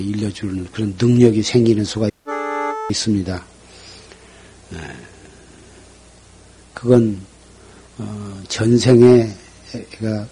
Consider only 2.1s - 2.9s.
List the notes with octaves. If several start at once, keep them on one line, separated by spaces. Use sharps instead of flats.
D4 G#4 A4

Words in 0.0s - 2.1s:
일려주는 그런 능력이 생기는 수가